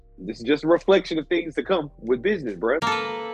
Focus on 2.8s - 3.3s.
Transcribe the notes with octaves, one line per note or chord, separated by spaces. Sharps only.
A#3 A4 B4